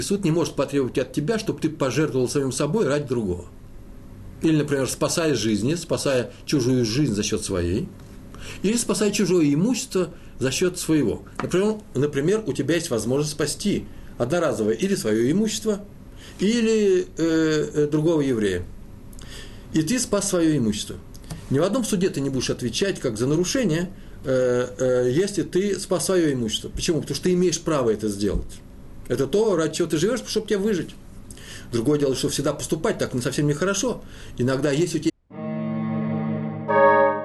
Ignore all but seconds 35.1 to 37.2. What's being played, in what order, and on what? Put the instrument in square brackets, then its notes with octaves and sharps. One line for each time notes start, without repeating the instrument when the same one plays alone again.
[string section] A2 D#3
[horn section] G#3 C#5 [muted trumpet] D#4 [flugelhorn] G#4